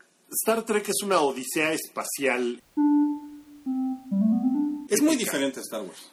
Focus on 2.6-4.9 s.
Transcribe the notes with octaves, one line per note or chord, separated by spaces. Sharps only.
D4
C4
G3
A3
B3
C4
D4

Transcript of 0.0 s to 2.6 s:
Star Trek es una odisea espacial.